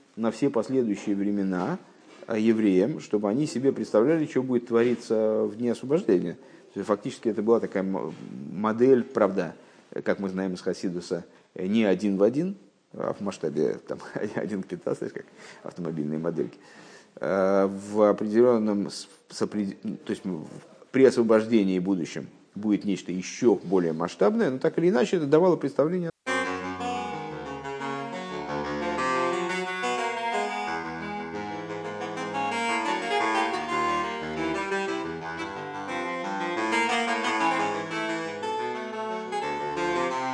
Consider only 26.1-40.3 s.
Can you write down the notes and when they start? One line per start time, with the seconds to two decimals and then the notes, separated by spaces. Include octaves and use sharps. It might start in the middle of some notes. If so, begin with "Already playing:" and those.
26.27 F#2 C4
26.44 F#2
26.61 F#2
26.78 F#2 B3
26.94 G#3
27.12 D#3
27.29 D2
27.45 C#3
27.62 C#3
27.79 C#3 A#3
27.95 A#3
28.12 F#3
28.30 D2
28.47 D2
28.63 D2
28.80 F3
28.97 C3
29.14 F3
29.31 F#3
29.48 F#3
29.65 F#3
29.81 B2 B3
29.98 A#3
30.15 A#3
30.31 G#3 B3
30.49 G#3
30.66 E2
30.82 E2
30.99 G#3
31.16 E2
31.33 G#2
31.50 E3
31.67 G#2
31.83 G#2 A#3
32.00 E3 B3
32.17 G#2 C4
32.34 A#3 C#4
32.51 A#3
32.68 A2
32.85 F#3 D4
33.01 A#3
33.10 G#4
33.18 A2
33.35 A#3 G4
33.52 D#2 F#4
33.68 D#2 F4
33.85 G3
34.03 A#3
34.20 D#2
34.37 E3
34.54 G3
34.70 G3
34.87 C3 E4
35.03 E2
35.21 E2
35.37 G2 E4
35.54 D3 B3
35.72 G2
35.88 F3 C4
36.04 F3
36.23 G2
36.39 F3
36.56 A2
36.72 A#3
36.89 A#3 B3
37.06 A2 A#3
37.23 A2 B3
37.39 E3 C#4
37.50 C4
37.57 G#2 C#4
37.74 E3
37.91 A3 E4
38.08 E3
38.24 G#2
38.41 B2 A4
38.58 B2
38.74 A3
38.92 A3
39.09 F#3
39.26 B2
39.32 G#4
39.42 D2 A4
39.59 D2
39.76 F3
39.93 C3
40.10 C3